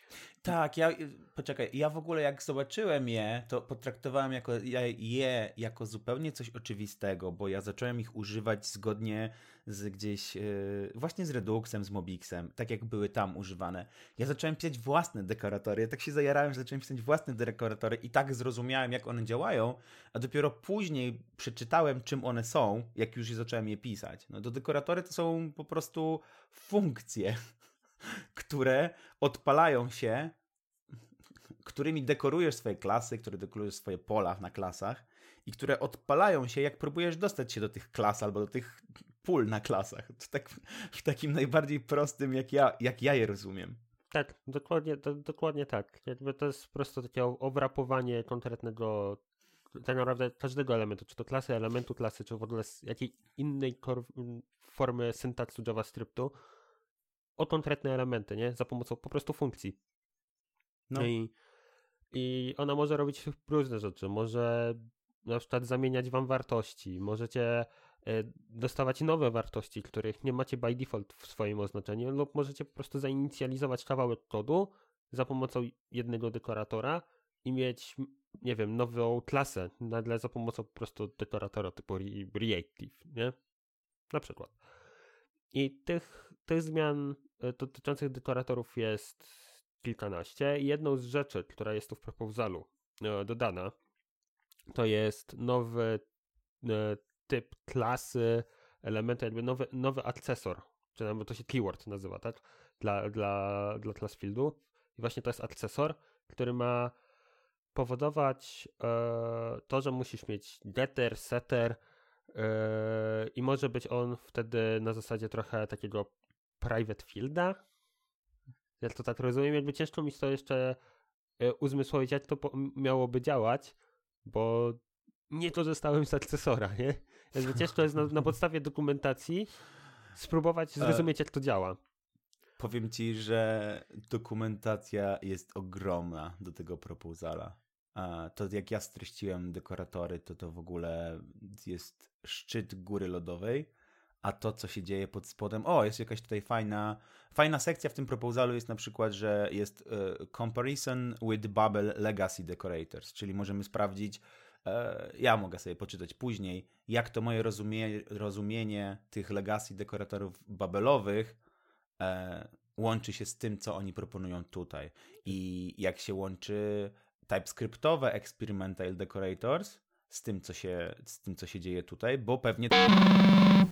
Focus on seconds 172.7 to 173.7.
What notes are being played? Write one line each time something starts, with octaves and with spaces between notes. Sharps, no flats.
A#4 F#5
F#3 G#3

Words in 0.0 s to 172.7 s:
Tak, ja, poczekaj, ja w ogóle jak zobaczyłem je, to potraktowałem jako, je jako zupełnie coś oczywistego, bo ja zacząłem ich używać zgodnie z gdzieś, yy, właśnie z Reduxem, z Mobixem, tak jak były tam używane. Ja zacząłem pisać własne dekoratory, ja tak się zajarałem, że zacząłem pisać własne dekoratory i tak zrozumiałem, jak one działają, a dopiero później przeczytałem, czym one są, jak już zacząłem je pisać. No to dekoratory to są po prostu funkcje które odpalają się, którymi dekorujesz swoje klasy, które dekorujesz swoje pola na klasach i które odpalają się, jak próbujesz dostać się do tych klas albo do tych pól na klasach. Tak, w takim najbardziej prostym, jak ja, jak ja je rozumiem. Tak, dokładnie, to, dokładnie tak. Jakby to jest po prostu takie obrapowanie konkretnego, tak naprawdę każdego elementu, czy to klasy, elementu klasy, czy w ogóle jakiej innej formy syntaksu JavaScriptu, o konkretne elementy, nie? Za pomocą po prostu funkcji. No. I, I ona może robić różne rzeczy. Może na przykład zamieniać wam wartości. Możecie e, dostawać nowe wartości, których nie macie by default w swoim oznaczeniu, lub możecie po prostu zainicjalizować kawałek kodu za pomocą jednego dekoratora i mieć, nie wiem, nową klasę nagle za pomocą po prostu dekoratora typu reactive, nie? Na przykład. I tych, tych zmian e, dotyczących dekoratorów jest kilkanaście. Jedną z rzeczy, która jest tu w proposalu e, dodana, to jest nowy e, typ klasy, elementu, jakby nowy, nowy akcesor, czy nawet to się keyword nazywa, tak? Dla, dla, dla class fieldu. I właśnie to jest akcesor, który ma powodować to, że musisz mieć getter, setter, I może być on wtedy na zasadzie trochę takiego private fielda. Ja to tak rozumiem, jakby ciężko mi to jeszcze yy, uzmysłowić, jak to miałoby działać, bo nie korzystałem z akcesora, nie? Jakby ciężko jest na, na podstawie dokumentacji spróbować zrozumieć, jak to działa. Powiem ci, że dokumentacja jest ogromna do tego proposala to jak ja streściłem dekoratory, to to w ogóle jest szczyt góry lodowej, a to, co się dzieje pod spodem, o, jest jakaś tutaj fajna, fajna sekcja w tym proposalu jest na przykład, że jest uh, comparison with Babel Legacy Decorators, czyli możemy sprawdzić, uh, ja mogę sobie poczytać później, jak to moje rozumie, rozumienie tych legacy dekoratorów babelowych uh, łączy się z tym, co oni proponują tutaj. I jak się łączy TypeScriptowe Experimental Decorators z tym, co się, z tym, co się dzieje tutaj, bo pewnie